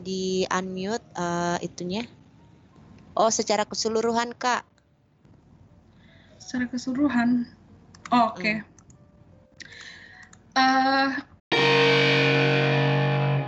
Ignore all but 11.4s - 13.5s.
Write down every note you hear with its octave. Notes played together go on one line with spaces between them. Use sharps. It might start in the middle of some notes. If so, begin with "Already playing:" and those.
C#3 A#4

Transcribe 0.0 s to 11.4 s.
di unmute uh, itunya? Oh secara keseluruhan kak? Secara keseluruhan. Oh, Oke. Okay. Hmm. Uh,